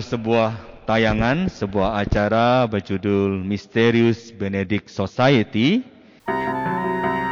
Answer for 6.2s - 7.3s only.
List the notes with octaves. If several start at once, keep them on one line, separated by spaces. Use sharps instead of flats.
C2 A#5
C2
A5
F#3
A#5
C2
C2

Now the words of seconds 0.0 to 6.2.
sebuah tayangan, sebuah acara berjudul Mysterious Benedict Society